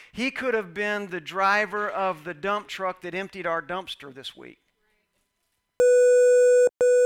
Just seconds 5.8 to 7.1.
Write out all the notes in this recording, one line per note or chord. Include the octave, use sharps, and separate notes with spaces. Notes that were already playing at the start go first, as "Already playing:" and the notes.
Already playing: B4
B4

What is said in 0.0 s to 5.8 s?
he could have been the driver of the dump truck that emptied our dumpster this week.